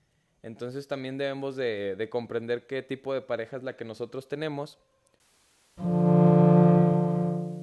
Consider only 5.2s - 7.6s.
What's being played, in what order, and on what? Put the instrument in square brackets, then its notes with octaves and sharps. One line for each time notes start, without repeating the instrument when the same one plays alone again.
[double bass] D3 F3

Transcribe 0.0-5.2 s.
Entonces también debemos de, comprender qué tipo de pareja es la que nosotros tenemos